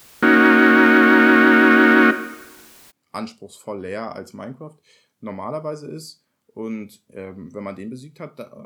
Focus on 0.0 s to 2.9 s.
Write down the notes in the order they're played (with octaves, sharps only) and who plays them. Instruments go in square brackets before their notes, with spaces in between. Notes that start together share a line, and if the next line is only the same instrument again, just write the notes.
[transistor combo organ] A#3 C#4 D#4 F#4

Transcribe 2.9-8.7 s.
anspruchsvoll leer als Minecraft normalerweise ist. Und ähm, wenn man den besiegt hat da,